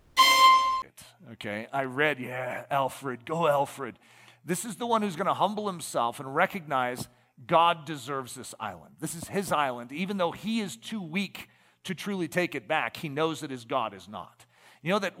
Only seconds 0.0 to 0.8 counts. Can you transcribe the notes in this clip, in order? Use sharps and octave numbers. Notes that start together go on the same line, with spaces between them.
C6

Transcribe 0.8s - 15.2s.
it, okay? I read, yeah, Alfred, go Alfred. This is the one who's going to humble himself and recognize God deserves this island. This is his island. Even though he is too weak to truly take it back, he knows that his God is not. You know that